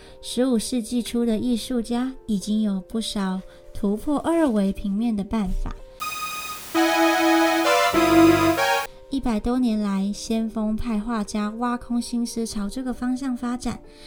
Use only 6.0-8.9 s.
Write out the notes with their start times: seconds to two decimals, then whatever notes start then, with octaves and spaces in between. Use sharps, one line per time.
6.01 D#6
6.74 E4 D#5 F#5 G#5
7.64 B4 D5 F5 C6 D6 E6
7.93 G1 E4 F4 D#6
8.57 A#4 C#5 G5 G#5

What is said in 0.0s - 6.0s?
十五世纪初的艺术家已经有不少突破二维平面的办法。